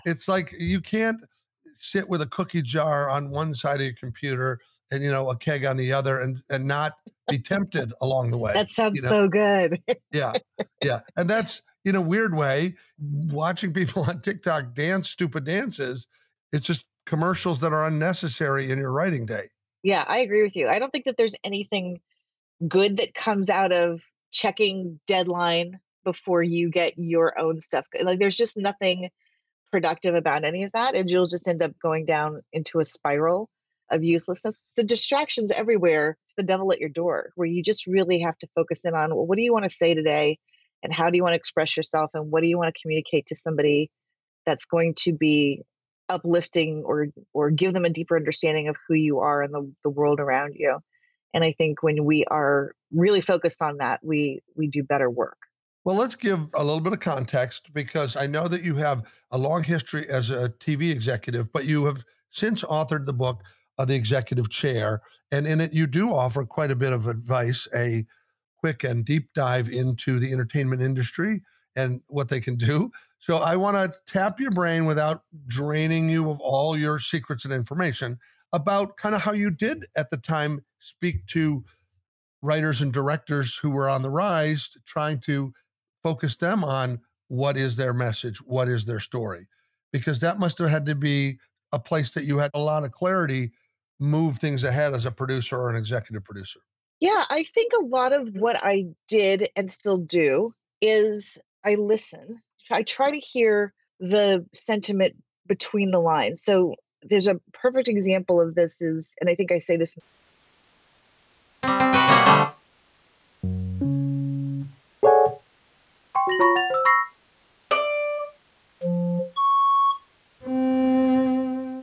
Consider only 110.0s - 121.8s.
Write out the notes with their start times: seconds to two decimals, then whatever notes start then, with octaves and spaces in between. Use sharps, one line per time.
111.63 G3 C4
111.80 C4
111.93 C3 F#4 B4 G5
112.08 B2 G3 A#3 B3 C#5 F#5
112.26 D3 F3 G3 A3
113.43 F#2
113.81 C#3 C#4
115.03 G#4 A4 C#5 D5 F#5 G#5
116.15 G5 C6 C#6
116.27 F#4 A#6 F#7
116.39 F4 C#5 A#5 B5 C#6 A#6
116.56 F#5 A6 F7
116.70 C5 E6
116.85 B5 C#6 E6 A#6 C7
117.71 D5
118.83 F3
119.36 C#6
120.45 C4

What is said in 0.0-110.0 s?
It's like you can't sit with a cookie jar on one side of your computer and you know a keg on the other and and not be tempted along the way. That sounds you know? so good. yeah. Yeah. And that's in a weird way watching people on TikTok dance stupid dances. It's just commercials that are unnecessary in your writing day. Yeah, I agree with you. I don't think that there's anything good that comes out of checking deadline before you get your own stuff. Like there's just nothing productive about any of that and you'll just end up going down into a spiral of uselessness. The distractions everywhere, it's the devil at your door, where you just really have to focus in on well, what do you want to say today? And how do you want to express yourself? And what do you want to communicate to somebody that's going to be uplifting or or give them a deeper understanding of who you are and the, the world around you. And I think when we are really focused on that, we we do better work. Well, let's give a little bit of context because I know that you have a long history as a TV executive, but you have since authored the book uh, The Executive Chair. And in it, you do offer quite a bit of advice, a quick and deep dive into the entertainment industry and what they can do. So I want to tap your brain without draining you of all your secrets and information about kind of how you did at the time speak to writers and directors who were on the rise, trying to focus them on what is their message, what is their story, because that must have had to be a place that you had a lot of clarity move things ahead as a producer or an executive producer. Yeah, I think a lot of what I did and still do is I listen. I try to hear the sentiment between the lines. So there's a perfect example of this is, and I think I say this in